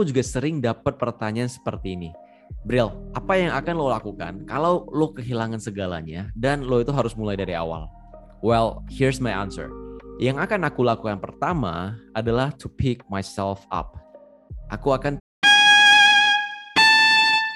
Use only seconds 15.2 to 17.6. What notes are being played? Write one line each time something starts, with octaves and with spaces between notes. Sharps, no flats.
G#5
A5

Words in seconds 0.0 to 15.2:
juga sering dapat pertanyaan seperti ini. Bril, apa yang akan lo lakukan kalau lo kehilangan segalanya dan lo itu harus mulai dari awal? Well, here's my answer. Yang akan aku lakukan pertama adalah to pick myself up. Aku akan